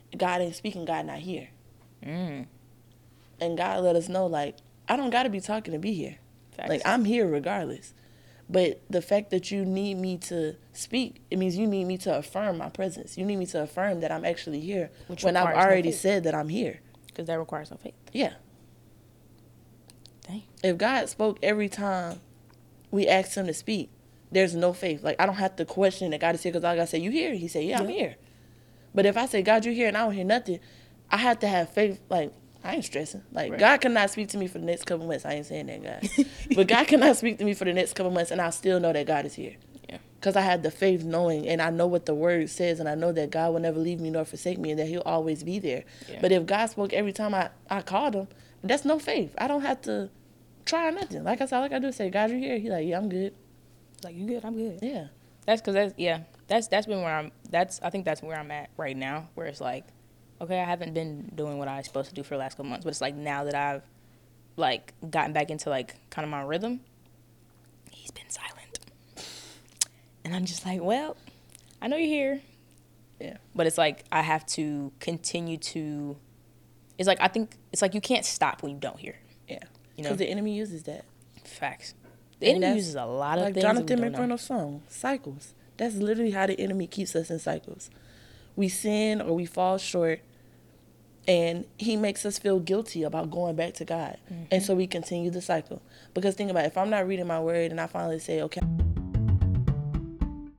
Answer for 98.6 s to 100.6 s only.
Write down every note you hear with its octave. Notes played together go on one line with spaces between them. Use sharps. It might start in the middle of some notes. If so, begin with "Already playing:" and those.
E3
E2
F#2
A2
F#2
F#2
B2
D3
E4
D4